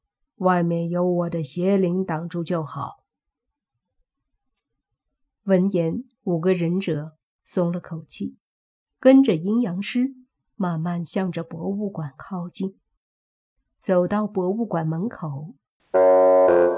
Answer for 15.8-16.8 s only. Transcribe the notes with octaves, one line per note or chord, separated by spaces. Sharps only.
F#2
F2